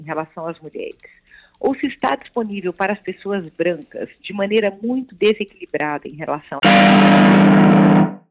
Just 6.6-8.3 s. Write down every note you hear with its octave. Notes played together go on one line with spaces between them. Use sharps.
E2 D3 G3 F5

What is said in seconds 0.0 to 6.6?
relação às mulheres, ou se está disponível para as pessoas brancas de maneira muito desequilibrada em relação